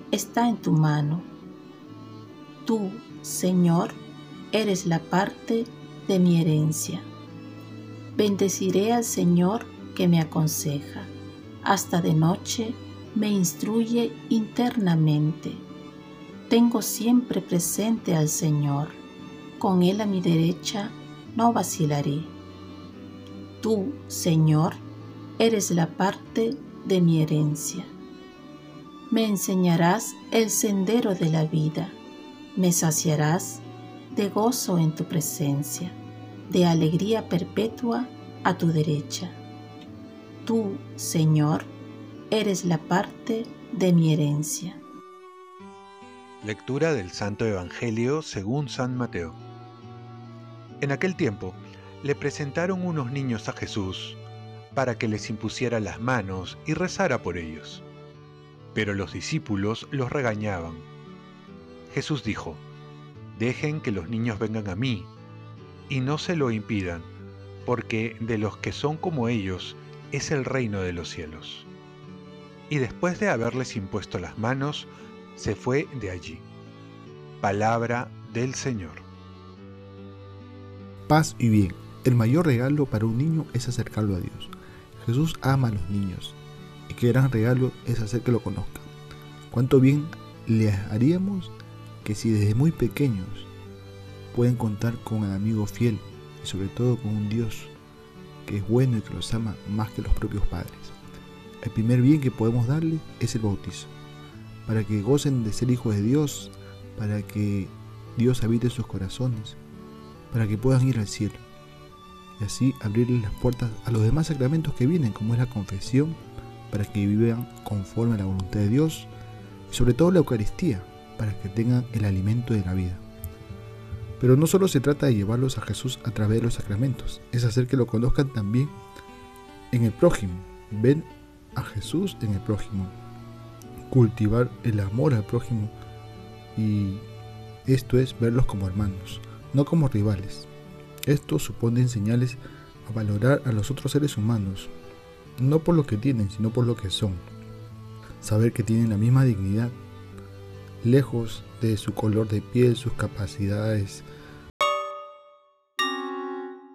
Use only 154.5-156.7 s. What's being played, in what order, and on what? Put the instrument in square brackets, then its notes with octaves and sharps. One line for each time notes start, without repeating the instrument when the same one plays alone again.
[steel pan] D5 [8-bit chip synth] C#6 [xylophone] D#6 F7
[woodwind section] C4 C#4 F#4 [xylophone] D6 F7 [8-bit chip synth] A#6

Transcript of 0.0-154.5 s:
está en tu mano. Tú, Señor, eres la parte de mi herencia. Bendeciré al Señor que me aconseja. Hasta de noche me instruye internamente. Tengo siempre presente al Señor con Él a mi derecha no vacilaré. Tú, Señor, eres la parte de mi herencia. Me enseñarás el sendero de la vida, me saciarás de gozo en tu presencia, de alegría perpetua a tu derecha. Tú, Señor, eres la parte de mi herencia. Lectura del Santo Evangelio según San Mateo. En aquel tiempo le presentaron unos niños a Jesús para que les impusiera las manos y rezara por ellos. Pero los discípulos los regañaban. Jesús dijo, Dejen que los niños vengan a mí, y no se lo impidan, porque de los que son como ellos es el reino de los cielos. Y después de haberles impuesto las manos, se fue de allí. Palabra del Señor. Paz y bien. El mayor regalo para un niño es acercarlo a Dios. Jesús ama a los niños y qué gran regalo es hacer que lo conozcan. Cuánto bien le haríamos que si desde muy pequeños pueden contar con un amigo fiel y sobre todo con un Dios que es bueno y que los ama más que los propios padres. El primer bien que podemos darle es el bautizo para que gocen de ser hijos de Dios, para que Dios habite en sus corazones, para que puedan ir al cielo. Y así abrirles las puertas a los demás sacramentos que vienen, como es la confesión, para que vivan conforme a la voluntad de Dios, y sobre todo la Eucaristía, para que tengan el alimento de la vida. Pero no solo se trata de llevarlos a Jesús a través de los sacramentos, es hacer que lo conozcan también en el prójimo. Ven a Jesús en el prójimo, cultivar el amor al prójimo y esto es verlos como hermanos, no como rivales. Esto supone enseñarles a valorar a los otros seres humanos, no por lo que tienen, sino por lo que son. Saber que tienen la misma dignidad, lejos de su color de piel, sus capacidades,